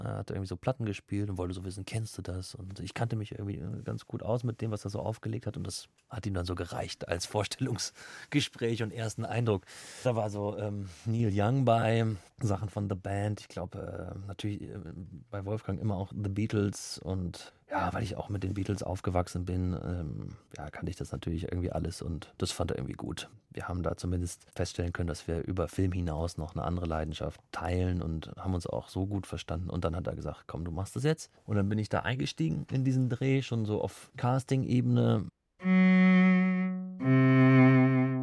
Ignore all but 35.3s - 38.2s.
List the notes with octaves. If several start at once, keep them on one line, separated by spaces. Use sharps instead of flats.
F#3
C3